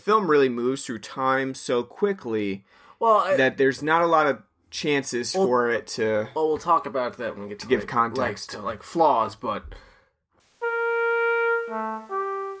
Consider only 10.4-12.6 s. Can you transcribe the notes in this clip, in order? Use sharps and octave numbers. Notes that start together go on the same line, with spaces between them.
A#4
A3
G4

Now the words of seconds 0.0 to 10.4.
film really moves through time so quickly Well, I, that there's not a lot of chances Well- for it to well, we'll talk about that when we get to give like, context. like, to, like flaws, but